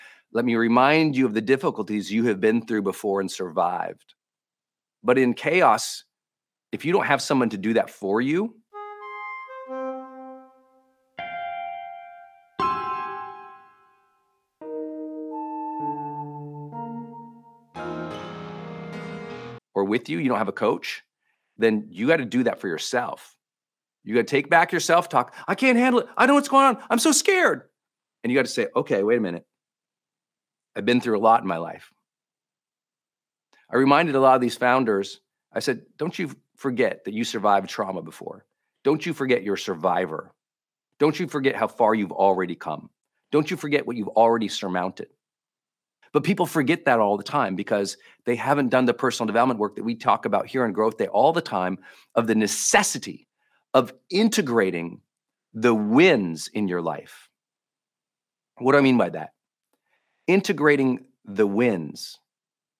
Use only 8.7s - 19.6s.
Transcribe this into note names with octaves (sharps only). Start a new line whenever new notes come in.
G#4
C6
C5
C4
F5 G5
G4 F#5 G#5 C6 E6
D#4 A#4
A5
D3
A#3 A#5
E2 F3 A#3 C4 D#4 G#5 F6
E2 G#2 G3 G#4 F#7
A#3
G#3 B3
B2 G#4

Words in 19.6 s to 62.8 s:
or with you, you don't have a coach, then you got to do that for yourself. You got to take back your self talk. I can't handle it. I know what's going on. I'm so scared. And you got to say, okay, wait a minute. I've been through a lot in my life. I reminded a lot of these founders, I said, don't you forget that you survived trauma before. Don't you forget you're a survivor. Don't you forget how far you've already come. Don't you forget what you've already surmounted. But people forget that all the time because they haven't done the personal development work that we talk about here on Growth Day all the time of the necessity of integrating the wins in your life. What do I mean by that? Integrating the wins.